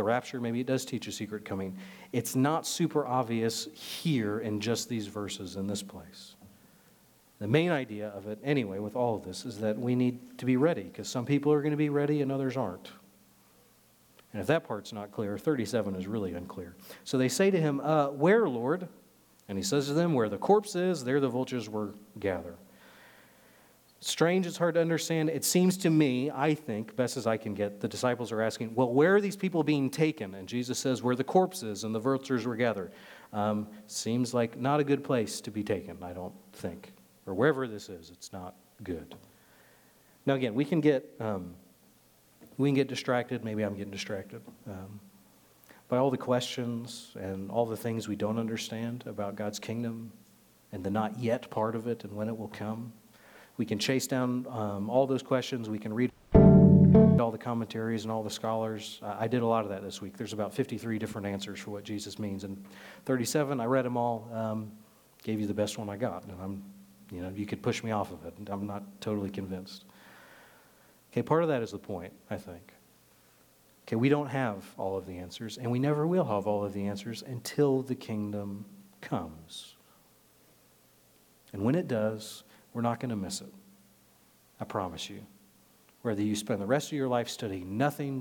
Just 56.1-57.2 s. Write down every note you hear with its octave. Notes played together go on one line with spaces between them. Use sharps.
F#2 D3 G3 A3
A3